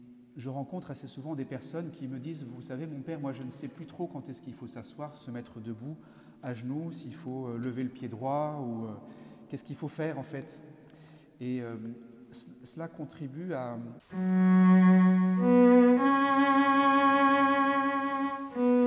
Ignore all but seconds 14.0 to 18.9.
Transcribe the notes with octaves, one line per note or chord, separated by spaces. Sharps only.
F#3
B3
C#4
B3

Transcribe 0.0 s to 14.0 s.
je rencontre assez souvent des personnes qui me disent, vous savez, mon père, moi je ne sais plus trop quand est-ce qu'il faut s'asseoir, se mettre debout, à genoux, s'il faut euh, lever le pied droit, ou euh, qu'est-ce qu'il faut faire en fait. Et cela contribue à